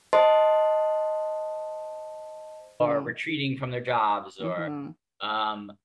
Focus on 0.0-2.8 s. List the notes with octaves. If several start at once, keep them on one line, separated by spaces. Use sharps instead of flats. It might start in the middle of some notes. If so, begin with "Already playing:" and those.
C5 D#5 A5 C6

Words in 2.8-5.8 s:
are mm-hmm. retreating from their jobs, or mm-hmm. um,